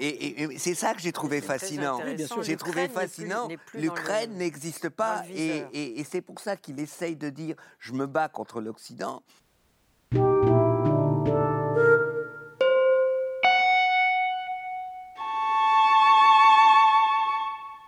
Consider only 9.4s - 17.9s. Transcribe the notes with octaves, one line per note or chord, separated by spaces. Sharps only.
B2 D#4 G4
A#2 E4
D3 D4 D#4
D4 A4
A#4
C5
F#5
A5 C#6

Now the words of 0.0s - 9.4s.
Et, et- et c'est ça que j'ai trouvé fascinant. J'ai trouvé fascinant. L'Ukraine n'existe pas. Et, viseur. et- et c'est pour ça qu'il essaye de dire je me bats contre l'Occident,